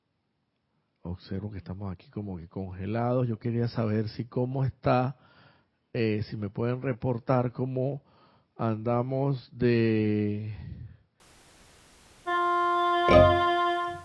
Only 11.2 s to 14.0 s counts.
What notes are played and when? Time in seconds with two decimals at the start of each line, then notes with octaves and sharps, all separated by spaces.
12.27 F4
13.09 C#2 C4 D#5